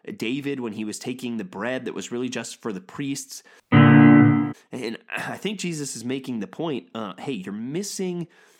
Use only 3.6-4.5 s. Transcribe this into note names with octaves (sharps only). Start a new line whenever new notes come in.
A#2 D3 B3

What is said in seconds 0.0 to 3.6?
David when he was taking the bread that was really just for the priests.